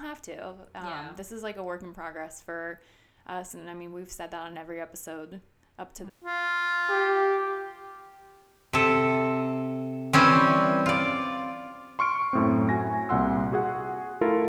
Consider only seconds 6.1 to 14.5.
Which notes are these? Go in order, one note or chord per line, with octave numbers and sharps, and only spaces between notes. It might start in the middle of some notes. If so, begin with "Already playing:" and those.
F4
G4
C3 A4
E3 G3 C4 C#4
F4 D5
C6 C#6 F6 D7
F#2 A2 C4
F#4 G#5 A#6
C2 A#2 F#5 C6 E6
F#4 G#4 F#5
A3 E4 F4 A4 A#4